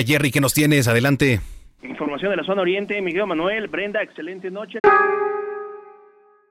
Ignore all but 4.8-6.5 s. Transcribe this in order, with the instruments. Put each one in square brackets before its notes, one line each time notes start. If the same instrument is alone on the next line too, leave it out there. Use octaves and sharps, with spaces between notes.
[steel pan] G4 G#4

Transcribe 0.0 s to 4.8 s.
Jerry, ¿qué nos tienes? Adelante. Información de la zona oriente, Miguel Manuel, Brenda, excelente noche.